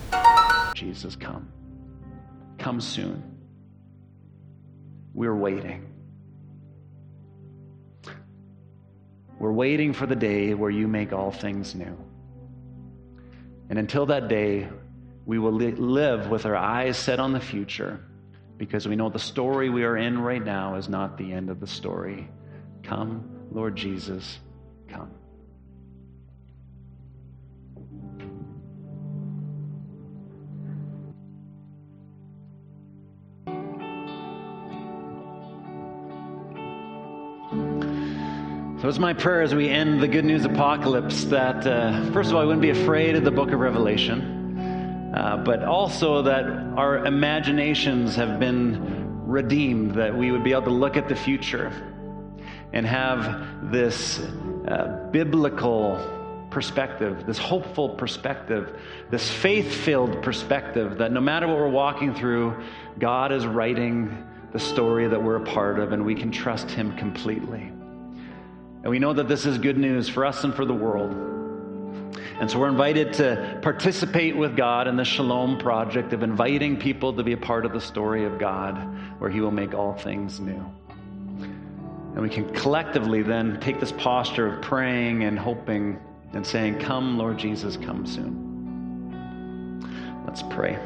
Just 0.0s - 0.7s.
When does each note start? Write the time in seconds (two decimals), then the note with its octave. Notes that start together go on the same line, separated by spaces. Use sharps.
0.12 A#3 C#4 F#4 F#5
0.24 A#5
0.37 E6
0.50 F#6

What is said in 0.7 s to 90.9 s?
Jesus, come. Come soon. We're waiting. We're waiting for the day where you make all things new. And until that day, we will li- live with our eyes set on the future because we know the story we are in right now is not the end of the story. Come, Lord Jesus, come. So it's my prayer as we end the good news apocalypse that, uh, first of all, I wouldn't be afraid of the book of Revelation, uh, but also that our imaginations have been redeemed, that we would be able to look at the future and have this uh, biblical perspective, this hopeful perspective, this faith filled perspective that no matter what we're walking through, God is writing the story that we're a part of and we can trust Him completely. And we know that this is good news for us and for the world. And so we're invited to participate with God in the Shalom project of inviting people to be a part of the story of God where He will make all things new. And we can collectively then take this posture of praying and hoping and saying, Come, Lord Jesus, come soon. Let's pray.